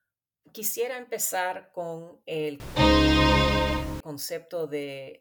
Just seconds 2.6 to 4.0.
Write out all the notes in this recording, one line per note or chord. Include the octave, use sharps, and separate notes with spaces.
C#2 D#4 C5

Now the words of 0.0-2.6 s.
quisiera empezar con el